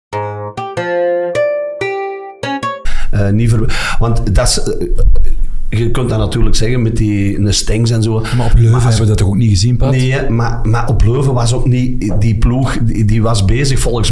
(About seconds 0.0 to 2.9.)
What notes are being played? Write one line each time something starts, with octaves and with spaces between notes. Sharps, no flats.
G#2
G4
F3
D5
G4
C#4
C#5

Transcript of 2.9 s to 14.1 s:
uh, niet ver... Want dat is... Uh, je kunt dat natuurlijk zeggen met die Stengs en zo. Maar op Leuven als- hebben we dat toch ook niet gezien, Pat? Nee, maar, maar op Leuven was ook niet die ploeg, die, die was bezig, volgens